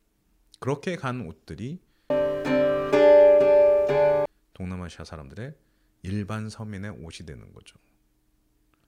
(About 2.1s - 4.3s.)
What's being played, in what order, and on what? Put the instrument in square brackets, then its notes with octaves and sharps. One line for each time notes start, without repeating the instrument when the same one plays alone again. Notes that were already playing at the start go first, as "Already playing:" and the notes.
Already playing: [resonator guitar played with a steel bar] D3 G3 C4
D3 G3 C4
G3 D4 G#4
G3 D4 G#4
D3 G3 D4 G#4